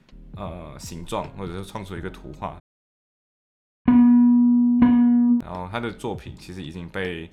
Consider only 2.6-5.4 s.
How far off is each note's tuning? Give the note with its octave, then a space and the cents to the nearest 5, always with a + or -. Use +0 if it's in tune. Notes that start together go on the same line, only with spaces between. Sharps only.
B3 -35
B3 -45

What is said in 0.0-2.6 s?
呃形状，或者是创出一个图画。